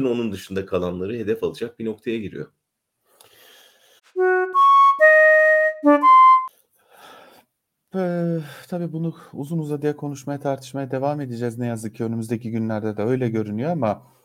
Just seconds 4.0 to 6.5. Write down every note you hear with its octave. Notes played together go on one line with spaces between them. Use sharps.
F#4
C#6
D#5
D4
C6